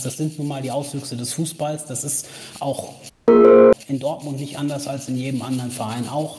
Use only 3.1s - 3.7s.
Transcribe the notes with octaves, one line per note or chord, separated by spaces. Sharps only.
A#3 F4 G#4 A#4
C5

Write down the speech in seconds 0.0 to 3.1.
Das sind nun mal die Auswüchse des Fußballs. Das ist auch